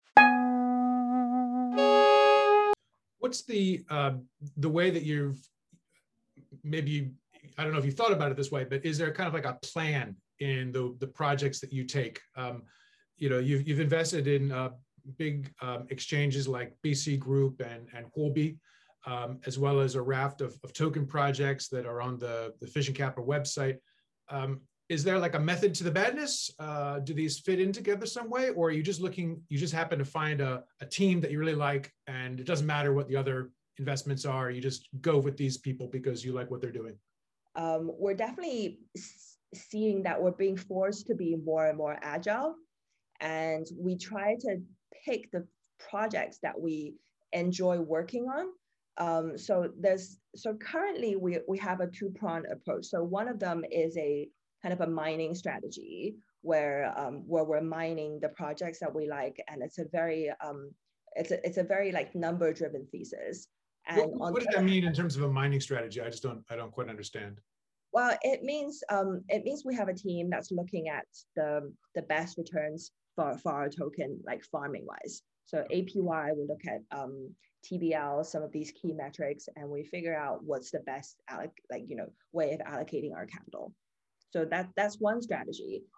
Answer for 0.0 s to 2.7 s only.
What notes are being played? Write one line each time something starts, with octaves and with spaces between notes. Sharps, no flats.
B3 G#5
G#4 C#5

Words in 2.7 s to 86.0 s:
What's the uh, the way that you've maybe i don't know if you thought about it this way but is there kind of like a plan in the the projects that you take? Um, you know you've, you've invested in uh, big um, exchanges like bc group and and Huobi um, as well as a raft of, of, token projects that are on the, the Fission Capital website. Um, is there like a method to the madness? Uh, do these fit in together some way, or are you just looking? You just happen to find a, a team that you really like, and it doesn't matter what the other investments are. You just go with these people because you like what they're doing. Um, we're definitely seeing that we're being forced to be more and more agile, and we try to pick the projects that we enjoy working on. Um, so there's so currently we we have a two pronged approach. So one of them is a kind of a mining strategy where um, where we're mining the projects that we like, and it's a very um, it's a it's a very like number driven thesis. And what, what does that mean in terms of a mining strategy? I just don't I don't quite understand. Well, it means um, it means we have a team that's looking at the the best returns for, for our token, like farming wise. So APY, we look at um, TVL, some of these key metrics, and we figure out what's the best alloc- like you know way of allocating our capital. So that that's one strategy.